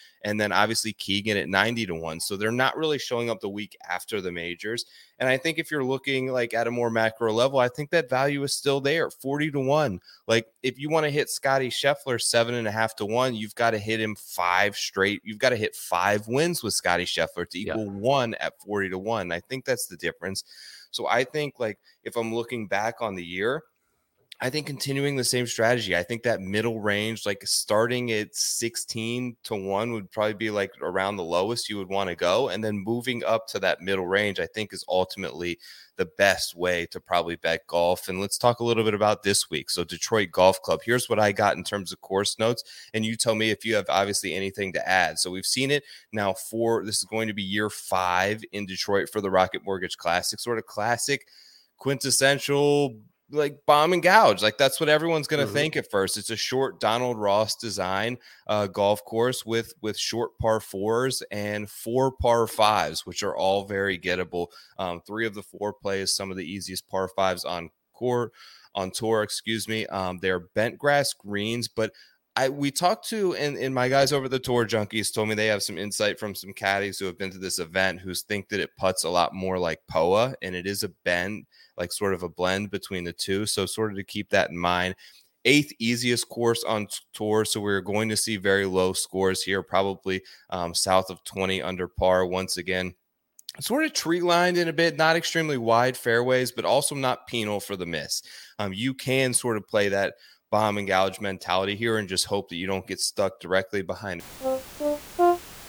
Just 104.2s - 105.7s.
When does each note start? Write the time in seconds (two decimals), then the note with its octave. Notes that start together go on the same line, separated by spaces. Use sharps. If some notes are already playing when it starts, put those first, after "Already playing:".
104.43 C4
104.80 D4
105.19 F4